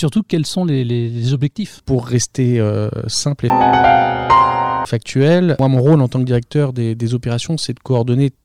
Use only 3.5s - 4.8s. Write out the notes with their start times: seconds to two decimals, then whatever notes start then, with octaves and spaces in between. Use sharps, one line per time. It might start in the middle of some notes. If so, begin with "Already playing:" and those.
Already playing: B2 G#3 C4 G5 A5 A#5
3.61 F#5 G#5
3.73 F#5
3.84 F5 G5
4.30 A#5 C6